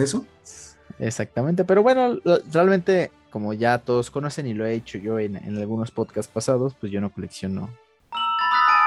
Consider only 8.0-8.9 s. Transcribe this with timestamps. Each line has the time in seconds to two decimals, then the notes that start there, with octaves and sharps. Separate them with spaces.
8.12 A#5 E6 F#7
8.39 B5 A6
8.51 B5 D#6 E6 F#6 A6 B6
8.68 G#5 A5 A6 D7 D#7